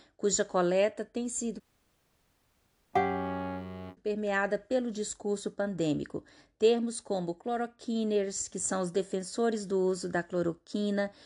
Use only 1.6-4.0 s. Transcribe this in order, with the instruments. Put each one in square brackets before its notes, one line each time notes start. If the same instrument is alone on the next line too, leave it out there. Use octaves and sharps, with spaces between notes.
[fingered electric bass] F#2 [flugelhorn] C#4 [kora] G4 [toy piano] F#5